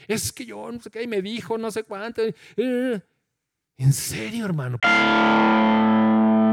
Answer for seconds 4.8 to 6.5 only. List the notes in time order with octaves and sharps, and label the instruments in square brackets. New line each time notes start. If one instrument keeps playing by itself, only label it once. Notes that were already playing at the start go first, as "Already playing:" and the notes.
[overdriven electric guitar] A2 F5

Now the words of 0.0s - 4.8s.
Es que yo no sé qué, me dijo no sé cuánto. Eh, ¿En serio, hermano?